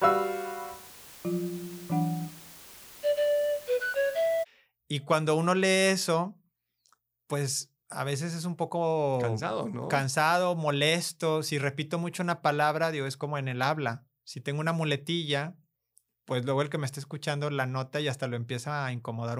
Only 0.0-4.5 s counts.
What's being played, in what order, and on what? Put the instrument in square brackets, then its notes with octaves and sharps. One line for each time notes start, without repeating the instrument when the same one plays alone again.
[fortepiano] G3 F#4 B4 F5 E6
[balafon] F3 F#3 F4
E3 F#3 D4 F#5
[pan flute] D5
D5
B4
F#6
C#5
E5